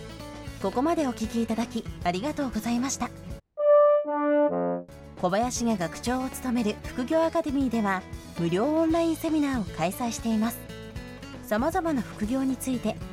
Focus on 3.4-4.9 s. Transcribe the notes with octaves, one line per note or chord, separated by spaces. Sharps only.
D5
D4
F2